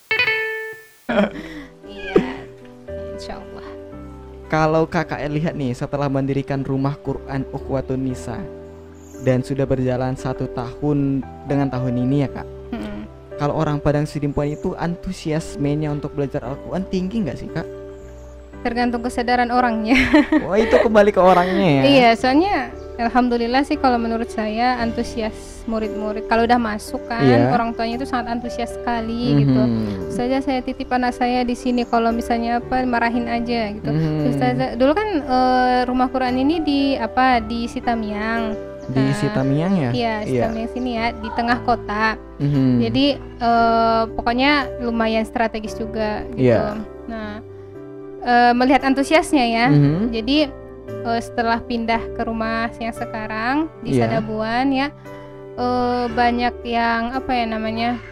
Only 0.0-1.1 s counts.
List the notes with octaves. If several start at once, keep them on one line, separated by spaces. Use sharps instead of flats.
A4
B4
A4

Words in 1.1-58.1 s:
Iya, insya Allah. Kalau kakak lihat nih setelah mendirikan rumah Quran Ukhwatun Nisa dan sudah berjalan satu tahun dengan tahun ini ya kak. Mm-mm. Kalau orang Padang Sidimpuan itu antusiasmenya untuk belajar Al-Quran tinggi nggak sih kak? Tergantung kesadaran orangnya. Wah itu kembali ke orangnya ya. Iya, soalnya alhamdulillah sih kalau menurut saya antusias murid-murid kalau udah masuk kan Iya. orang tuanya itu sangat antusias sekali gitu. Mhm. Saja saya titip anak saya di sini kalau misalnya apa marahin aja gitu. Mhm. Ustazah, dulu kan eh, rumah Quran ini di apa di Sitamiang. Di Nah, Sitamiang ya? Iya, Sitamiang sini ya di tengah kota. Mhm. Jadi eh, pokoknya lumayan strategis juga gitu. Iya. Nah, eh, melihat antusiasnya ya. Mhm. Jadi eh, setelah pindah ke rumah yang sekarang di Iya. Sadabuan ya eh, banyak yang apa ya namanya